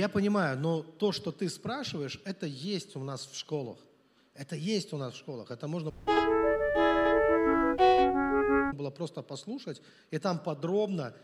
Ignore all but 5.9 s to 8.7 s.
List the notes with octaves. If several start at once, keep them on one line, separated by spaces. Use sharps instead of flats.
E4 G#4
A4
D5
D5
E4 G#4
D5
A4
E4
C#4
B4
F#4 B4
C#4
C#4
G#4
C#4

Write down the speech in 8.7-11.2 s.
было просто послушать. И там подробно,